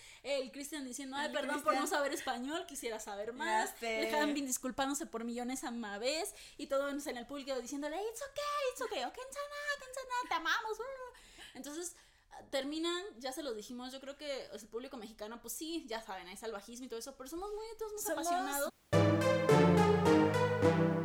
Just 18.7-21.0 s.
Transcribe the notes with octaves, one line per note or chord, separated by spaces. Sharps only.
G#2 E3 D5
C5
F#2 D3 F3 A4
G#4
G#2 D#3 A#4
B4
G2 E3